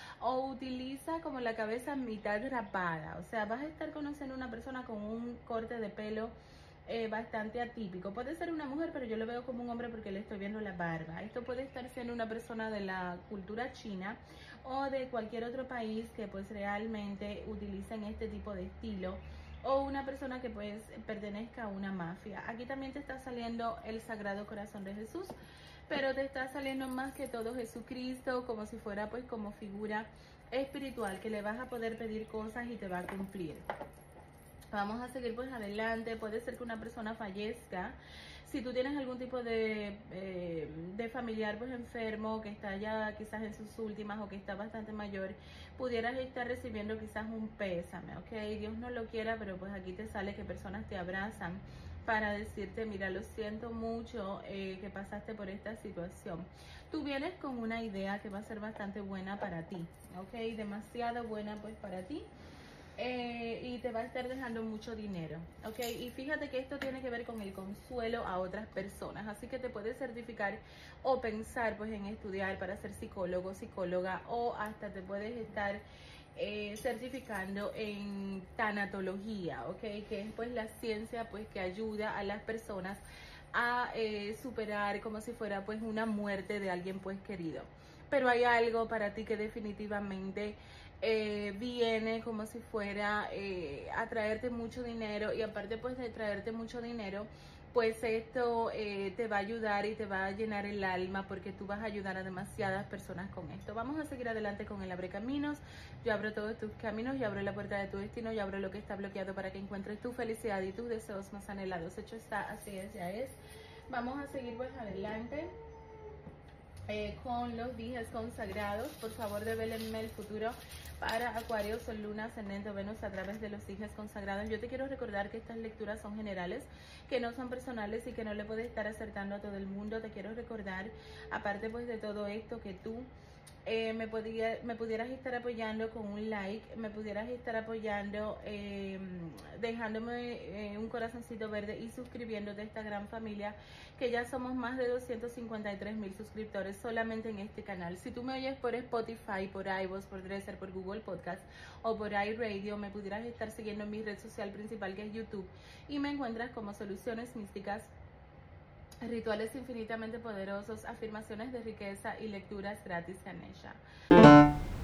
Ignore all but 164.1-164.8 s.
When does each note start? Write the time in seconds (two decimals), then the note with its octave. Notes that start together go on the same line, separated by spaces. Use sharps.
164.11 F3
164.17 A3
164.23 D3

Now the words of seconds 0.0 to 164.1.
o utiliza como la cabeza mitad rapada. O sea, vas a estar conociendo a una persona con un corte de pelo eh, bastante atípico. Puede ser una mujer, pero yo lo veo como un hombre porque le estoy viendo la barba. Esto puede estar siendo una persona de la cultura china o de cualquier otro país que pues realmente utilicen este tipo de estilo o una persona que pues pertenezca a una mafia. Aquí también te está saliendo el Sagrado Corazón de Jesús, pero te está saliendo más que todo Jesucristo como si fuera pues como figura espiritual que le vas a poder pedir cosas y te va a cumplir. Vamos a seguir pues adelante. Puede ser que una persona fallezca. Si tú tienes algún tipo de, eh, de familiar pues enfermo que está ya quizás en sus últimas o que está bastante mayor, pudieras estar recibiendo quizás un pésame, ¿ok? Dios no lo quiera, pero pues aquí te sale que personas te abrazan para decirte, mira, lo siento mucho eh, que pasaste por esta situación. Tú vienes con una idea que va a ser bastante buena para ti, ¿ok? Demasiado buena pues para ti. Eh, y te va a estar dejando mucho dinero, ¿ok? Y fíjate que esto tiene que ver con el consuelo a otras personas, así que te puedes certificar o pensar pues en estudiar para ser psicólogo, psicóloga o hasta te puedes estar eh, certificando en tanatología, ¿ok? Que es pues la ciencia pues que ayuda a las personas a eh, superar como si fuera pues una muerte de alguien pues querido. Pero hay algo para ti que definitivamente eh, viene como si fuera eh, a traerte mucho dinero y aparte pues de traerte mucho dinero, pues esto eh, te va a ayudar y te va a llenar el alma porque tú vas a ayudar a demasiadas personas con esto. Vamos a seguir adelante con el abre caminos. Yo abro todos tus caminos, yo abro la puerta de tu destino, yo abro lo que está bloqueado para que encuentres tu felicidad y tus deseos más anhelados. Hecho está, así es, ya es. Vamos a seguir pues adelante. Eh, con los días consagrados. Por favor, develenme el futuro para Acuario, Sol, Luna, Ascendente Venus a través de los días consagrados. Yo te quiero recordar que estas lecturas son generales, que no son personales y que no le puedes estar acertando a todo el mundo. Te quiero recordar, aparte pues de todo esto, que tú eh, me, pudieras estar apoyando con un like, me pudieras estar apoyando eh, dejándome un corazoncito verde y suscribiéndote a esta gran familia que ya somos más de 253 mil suscriptores solamente en este canal. Si tú me oyes por Spotify, por iVoox, por Dresser, por Google Podcast o por iRadio, me pudieras estar siguiendo en mi red social principal que es YouTube y me encuentras como Soluciones Místicas rituales infinitamente poderosos, afirmaciones de riqueza y lecturas gratis Ganesha.